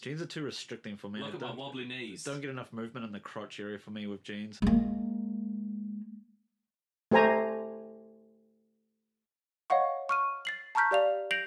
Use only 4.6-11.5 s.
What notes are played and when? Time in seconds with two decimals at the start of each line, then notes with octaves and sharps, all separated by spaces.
4.62 G#3 A#3
7.11 A3 G4 C5 G#5 A#5
9.70 C#5 D#5 F5 F#5 C#6
10.09 C#6 F6 D#7
10.45 A6 C7 F#7
10.75 A5 A#5 C#6 F6 G6 B6
10.91 G4 D5 F5 F7
11.31 G6 A#6 C7 D7 F7 F#7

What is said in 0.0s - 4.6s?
Jeans are too restricting for me. Look I at my wobbly knees. don't get enough movement in the crotch area for me with jeans.